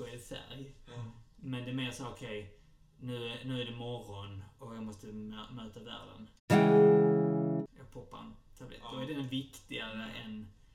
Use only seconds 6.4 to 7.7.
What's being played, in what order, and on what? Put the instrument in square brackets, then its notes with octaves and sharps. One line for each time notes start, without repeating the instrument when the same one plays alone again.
[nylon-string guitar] C#3 E3 G#3 E5 F#5 G5